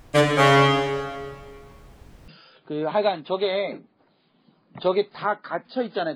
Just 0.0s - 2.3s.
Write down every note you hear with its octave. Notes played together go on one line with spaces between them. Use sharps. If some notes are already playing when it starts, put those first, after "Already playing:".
D3
C#3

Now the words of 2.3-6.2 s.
그, 하여간 저게, 저게 다 갇혀 있잖아요.